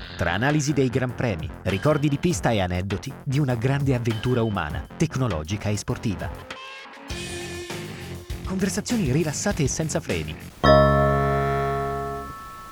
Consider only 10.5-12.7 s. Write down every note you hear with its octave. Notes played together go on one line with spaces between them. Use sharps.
C#2 C#3 D#5 F5 C#6 E6 A6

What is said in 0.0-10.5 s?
tra analisi dei gran premi, ricordi di pista e aneddoti di una grande avventura umana, tecnologica e sportiva. Conversazioni rilassate e senza freni